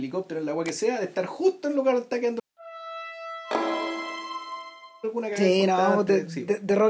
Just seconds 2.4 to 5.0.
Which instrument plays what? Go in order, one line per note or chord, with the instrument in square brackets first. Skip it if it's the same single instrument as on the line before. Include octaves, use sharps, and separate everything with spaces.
[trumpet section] E5
[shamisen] E4 C#5 D#5 [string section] C6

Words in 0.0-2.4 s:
helicóptero, en la agua que sea, de estar justo en el lugar donde está quedando